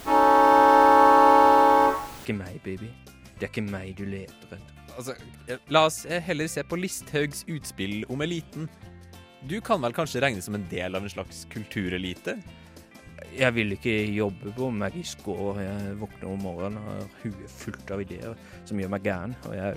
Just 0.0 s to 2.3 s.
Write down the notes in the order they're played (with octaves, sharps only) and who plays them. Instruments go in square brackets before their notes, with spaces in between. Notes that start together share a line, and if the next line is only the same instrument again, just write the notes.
[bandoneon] C#4 D#4 F#4 A4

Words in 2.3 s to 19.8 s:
ikke meg, baby. Det er ikke meg du leter etter. Altså, eh, la oss eh, heller se på Listhaugs utspill om eliten. Du kan vel kanskje regnes som en del av en slags kulturelite? Jeg vil ikke jobbe på Magisk gård. Jeg våkner om morgenen og har huet fullt av ideer som gjør meg gæren. Og jeg